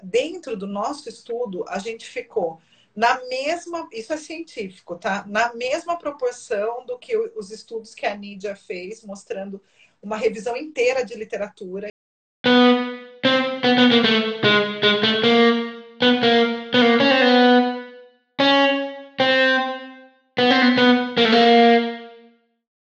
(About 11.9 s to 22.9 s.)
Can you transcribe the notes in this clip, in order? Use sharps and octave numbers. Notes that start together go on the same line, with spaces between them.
B3
C4
B3
B3
A#3
A3
G#3
G#3
A3
A#3
B3
A#3
B3
A#3
C#4
C4
B3
C#4
C4
B3
C4
B3
B3
A#3
A3
A#3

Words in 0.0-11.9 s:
Dentro do nosso estudo, a gente ficou na mesma, isso é científico, tá? Na mesma proporção do que os estudos que a Nídia fez, mostrando uma revisão inteira de literatura.